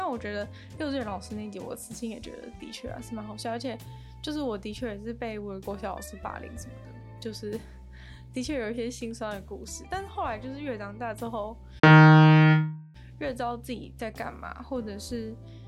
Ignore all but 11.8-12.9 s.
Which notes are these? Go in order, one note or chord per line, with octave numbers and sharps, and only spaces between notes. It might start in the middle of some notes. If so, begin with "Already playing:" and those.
D#3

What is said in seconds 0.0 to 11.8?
但我觉得幼稚园老师那集，我私心也觉得的确啊是蛮好笑，而且就是我的确也是被我的国小老师霸凌什么的，就是。的确有一些心酸的故事，但是后来就是越长大之后，